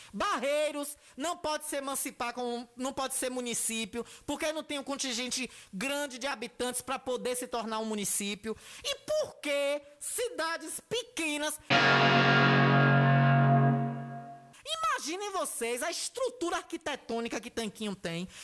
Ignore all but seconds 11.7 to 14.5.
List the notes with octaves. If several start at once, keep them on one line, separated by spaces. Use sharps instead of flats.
C#3 A#3